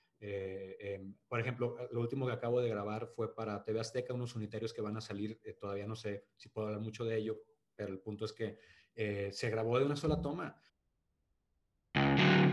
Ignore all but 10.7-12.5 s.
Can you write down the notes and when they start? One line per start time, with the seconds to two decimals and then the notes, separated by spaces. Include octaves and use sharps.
11.96 C#2
12.18 D3 F#3